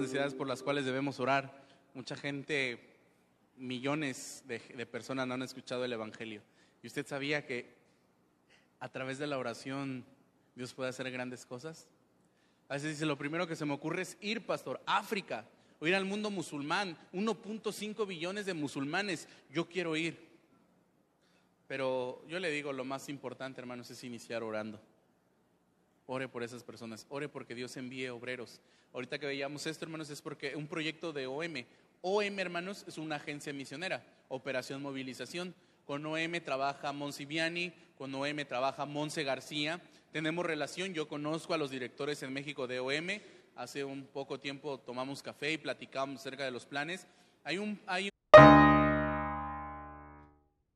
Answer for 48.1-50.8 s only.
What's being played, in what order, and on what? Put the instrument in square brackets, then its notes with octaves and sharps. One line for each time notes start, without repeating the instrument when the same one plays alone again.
[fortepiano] D2 D#5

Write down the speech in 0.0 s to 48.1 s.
necesidades por las cuales debemos orar. Mucha gente, millones de, personas no han escuchado el Evangelio. ¿Y usted sabía que a través de la oración Dios puede hacer grandes cosas? A veces dice, lo primero que se me ocurre es ir, pastor, África, o ir al mundo musulmán, 1.5 billones de musulmanes, yo quiero ir. Pero yo le digo, lo más importante, hermanos, es iniciar orando. Ore por esas personas, ore porque Dios envíe obreros. Ahorita que veíamos esto, hermanos, es porque un proyecto de OM. OM, hermanos, es una agencia misionera, Operación Movilización. Con OM trabaja Monsiviani, con OM trabaja Monse García. Tenemos relación, yo conozco a los directores en México de OM. Hace un poco tiempo tomamos café y platicamos acerca de los planes. Hay un, hay